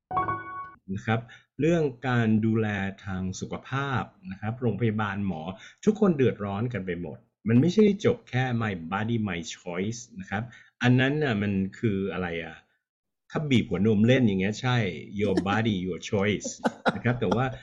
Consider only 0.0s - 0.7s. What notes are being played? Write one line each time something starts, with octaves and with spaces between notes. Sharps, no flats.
F#5
C#6
F#6
C#6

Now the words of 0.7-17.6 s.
นะครับเรื่องการดูแลทางสุขภาพนะครับ โรงพยาบาลหมอทุกคนเดือดร้อนกันไปหมด มันไม่ใช่จบแค่ my body my choice นะครับ อันนั้นน่ะมันคืออะไรอะถ้าบีบหัวนมเล่นอย่างเงี้ยใช่ your body your choice นะครับ แต่ว่า